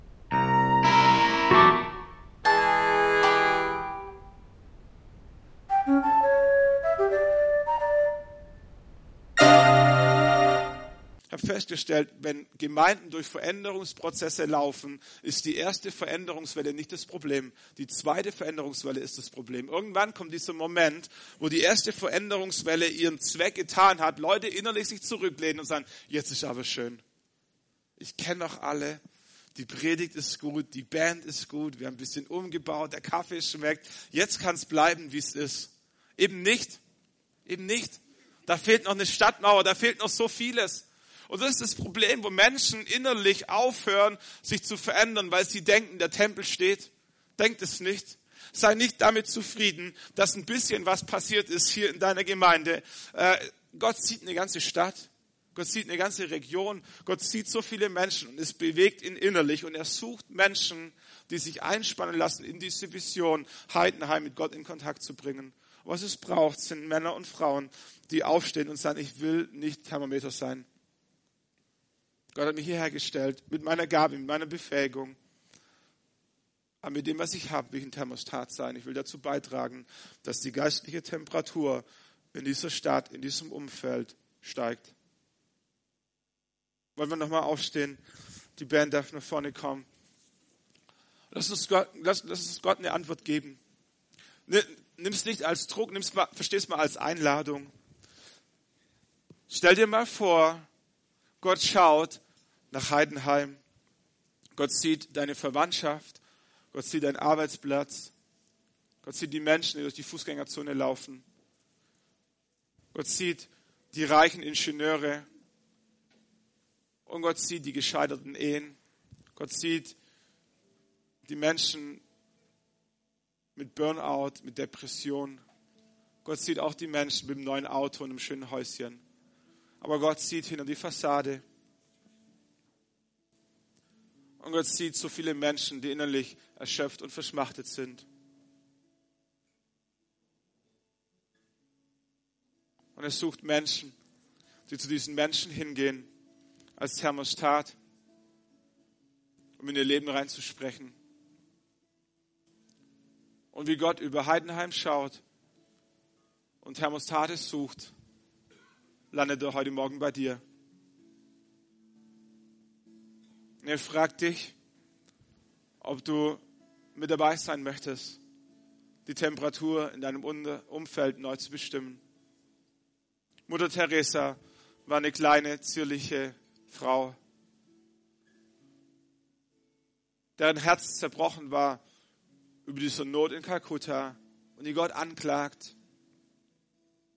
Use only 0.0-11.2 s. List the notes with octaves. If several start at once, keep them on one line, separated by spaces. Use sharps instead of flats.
C2 A#5
E4 A#4
B1 E2 A3 F#4 D6
E3 G#3 G#4 A5
G4 B5
G5
C#4
A5
C#5
E5
G4
D5
A#5
D5
C3 D4 D#5 F5 F6 A#6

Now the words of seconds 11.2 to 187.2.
Habe festgestellt, wenn Gemeinden durch Veränderungsprozesse laufen, ist die erste Veränderungswelle nicht das Problem. Die zweite Veränderungswelle ist das Problem. Irgendwann kommt dieser Moment, wo die erste Veränderungswelle ihren Zweck getan hat, Leute innerlich sich zurücklehnen und sagen, jetzt ist aber schön. Ich kenne doch alle. Die Predigt ist gut, die Band ist gut, wir haben ein bisschen umgebaut, der Kaffee schmeckt. Jetzt kann es bleiben, wie es ist. Eben nicht. Eben nicht. Da fehlt noch eine Stadtmauer, da fehlt noch so vieles. Und das ist das Problem, wo Menschen innerlich aufhören, sich zu verändern, weil sie denken, der Tempel steht. Denkt es nicht. Sei nicht damit zufrieden, dass ein bisschen was passiert ist hier in deiner Gemeinde. Äh, Gott sieht eine ganze Stadt. Gott sieht eine ganze Region. Gott sieht so viele Menschen und es bewegt ihn innerlich und er sucht Menschen, die sich einspannen lassen in diese Vision, Heidenheim mit Gott in Kontakt zu bringen. Was es braucht, sind Männer und Frauen, die aufstehen und sagen, ich will nicht Thermometer sein. Gott hat mich hierher gestellt, mit meiner Gabe, mit meiner Befähigung. Aber mit dem, was ich habe, will ich ein Thermostat sein. Ich will dazu beitragen, dass die geistliche Temperatur in dieser Stadt, in diesem Umfeld steigt. Wollen wir nochmal aufstehen? Die Band darf nach vorne kommen. Lass uns Gott, lass, lass uns Gott eine Antwort geben. Nimm es nicht als Druck, nimm's mal, versteh's mal als Einladung. Stell dir mal vor, Gott schaut nach Heidenheim. Gott sieht deine Verwandtschaft. Gott sieht deinen Arbeitsplatz. Gott sieht die Menschen, die durch die Fußgängerzone laufen. Gott sieht die reichen Ingenieure. Und Gott sieht die gescheiterten Ehen. Gott sieht die Menschen mit Burnout, mit Depression. Gott sieht auch die Menschen mit dem neuen Auto und einem schönen Häuschen. Aber Gott sieht hinter die Fassade. Und Gott sieht so viele Menschen, die innerlich erschöpft und verschmachtet sind. Und er sucht Menschen, die zu diesen Menschen hingehen, als Thermostat, um in ihr Leben reinzusprechen. Und wie Gott über Heidenheim schaut und Thermostate sucht, landet er heute Morgen bei dir. Und er fragt dich, ob du mit dabei sein möchtest, die Temperatur in deinem Umfeld neu zu bestimmen. Mutter Teresa war eine kleine, zierliche Frau, deren Herz zerbrochen war über diese Not in Kalkutta und die Gott anklagt.